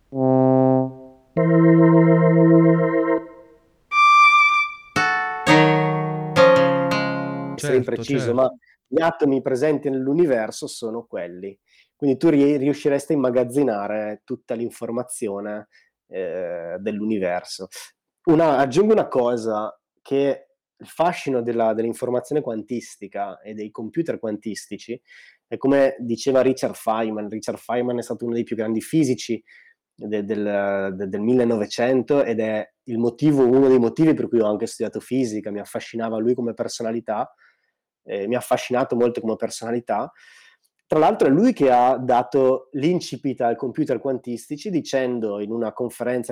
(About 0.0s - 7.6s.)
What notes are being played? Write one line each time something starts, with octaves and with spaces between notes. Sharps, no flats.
C3
E3 E4 A#4 C5
D6
F#4 A4
D#3 F#3 D#4 C#5
F3 C#4 D#5
C#3
G#3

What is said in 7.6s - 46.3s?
essere Certo, impreciso, certo. ma gli atomi presenti nell'universo sono quelli. Quindi tu ri- riusciresti a immagazzinare tutta l'informazione eh, dell'universo. Una- aggiungo una cosa che il fascino della, dell'informazione quantistica e dei computer quantistici è come diceva Richard Feynman. Richard Feynman è stato uno dei più grandi fisici de, del, de, del 1900 ed è motivo, uno dei motivi per cui ho anche studiato fisica, mi affascinava lui come personalità, eh, mi ha affascinato molto come personalità. Tra l'altro è lui che ha dato l'incipit ai computer quantistici dicendo in una conferenza